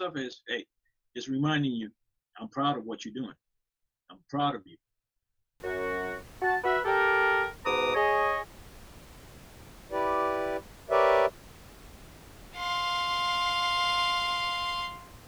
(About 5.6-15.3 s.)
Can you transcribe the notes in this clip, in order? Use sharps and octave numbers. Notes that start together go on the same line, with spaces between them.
F#2 F#4
F#4 A5
F#4 B4 E5
G4 A4 A#4
G#2 B2 B4 A#5 D6 D#6
G#4 C#5 D#5
E4 G4 B4 D5
G4 A#4 B4 C#5 D5 E5
F5 C6